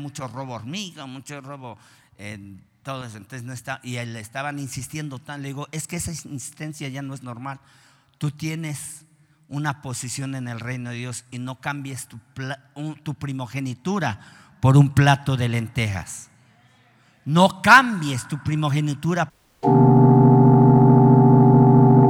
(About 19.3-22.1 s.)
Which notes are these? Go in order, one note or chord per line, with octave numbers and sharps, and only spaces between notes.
C3 D#3 A#3 B3 C#4 D4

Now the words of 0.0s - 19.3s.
mucho robo hormiga, mucho robo, en todo eso. Entonces no está, y le estaban insistiendo tan, le digo, es que esa insistencia ya no es normal tú tienes una posición en el reino de Dios y no cambies tu, primogenitura por un plato de lentejas. No cambies tu primogenitura